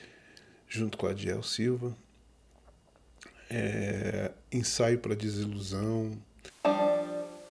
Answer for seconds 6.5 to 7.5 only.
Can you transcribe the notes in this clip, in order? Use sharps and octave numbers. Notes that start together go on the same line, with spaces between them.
F3 G3 D4 A5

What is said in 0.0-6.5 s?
junto com a Diel Silva. É, ensaio para desilusão,